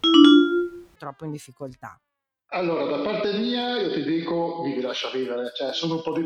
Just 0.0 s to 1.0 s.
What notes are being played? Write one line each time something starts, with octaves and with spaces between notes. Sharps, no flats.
E4
D4
F4